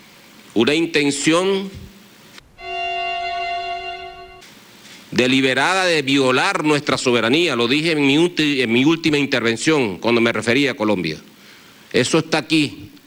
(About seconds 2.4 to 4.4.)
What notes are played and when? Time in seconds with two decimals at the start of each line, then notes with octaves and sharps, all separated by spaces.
2.60 F#4 F5